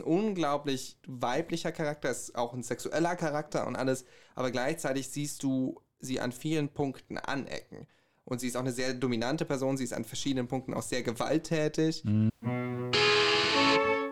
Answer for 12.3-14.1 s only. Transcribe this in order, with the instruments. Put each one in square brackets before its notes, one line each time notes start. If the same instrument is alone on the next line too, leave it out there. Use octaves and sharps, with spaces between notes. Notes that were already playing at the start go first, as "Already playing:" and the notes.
[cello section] B2
[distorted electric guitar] E3 F4 [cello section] G#4
[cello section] C#4 A4 C#5